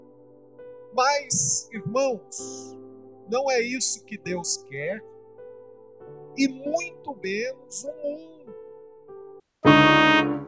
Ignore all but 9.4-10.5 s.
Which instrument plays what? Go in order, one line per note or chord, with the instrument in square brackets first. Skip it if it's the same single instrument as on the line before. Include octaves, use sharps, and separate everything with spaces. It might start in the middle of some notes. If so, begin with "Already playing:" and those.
[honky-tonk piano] C#2 D3 C#6 [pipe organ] D#4